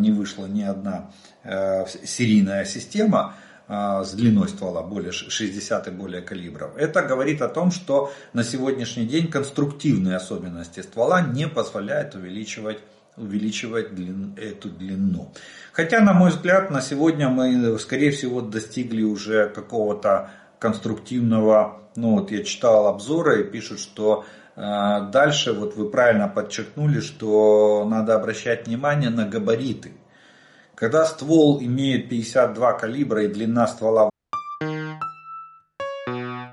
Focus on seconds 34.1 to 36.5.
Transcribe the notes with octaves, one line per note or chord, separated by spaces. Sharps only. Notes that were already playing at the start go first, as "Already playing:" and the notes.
D6
D#3
E6
C#5
B2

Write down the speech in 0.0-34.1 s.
не вышла ни одна э, серийная система, с длиной ствола более 60 и более калибров. Это говорит о том, что на сегодняшний день конструктивные особенности ствола не позволяют увеличивать увеличивать длин, эту длину. Хотя, на мой взгляд, на сегодня мы, скорее всего, достигли уже какого-то конструктивного, ну вот я читал обзоры и пишут, что э, дальше, вот вы правильно подчеркнули, что надо обращать внимание на габариты. Когда ствол имеет 52 калибра и длина ствола